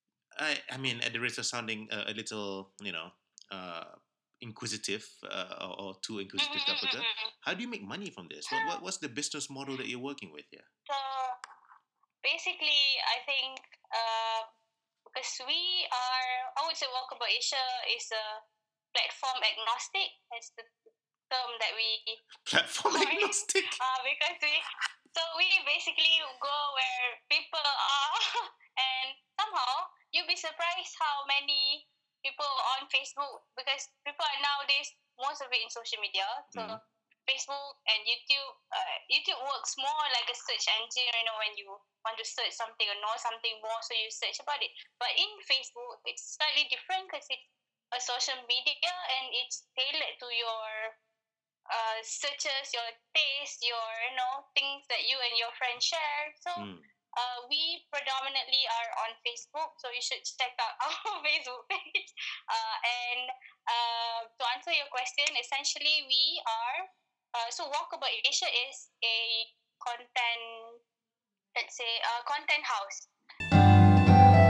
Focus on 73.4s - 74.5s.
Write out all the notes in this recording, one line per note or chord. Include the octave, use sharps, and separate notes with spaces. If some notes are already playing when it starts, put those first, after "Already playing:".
Already playing: A5
G2 F3 B3
A5
G2 F3 B3 G5
E5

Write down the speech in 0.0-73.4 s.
I, I mean, at the risk of sounding uh, a little, you know, uh, inquisitive uh, or, or too inquisitive, Mm, mm, Dapuka, mm, mm. how do you make money from this? What, what, what's the business model that you're working with here? So basically, I think uh, because we are, I would say Walkabout Asia is a platform agnostic. That's the term that we Platform Sorry. agnostic. uh, because we so we basically go where people are and somehow you'll be surprised how many people on Facebook because people are nowadays most of it in social media so Mhm. Facebook and YouTube uh, YouTube works more like a search engine you know when you want to search something or know something more so you search about it but in Facebook it's slightly different because it's a social media and it's tailored to your uh, searches, your taste, your you know things that you and your friends share. So Mm. Uh, we predominantly are on Facebook, so you should check out our Facebook page. Uh, and uh, to answer your question, essentially we are uh, so Walkabout Asia is a content, let's say, a content house.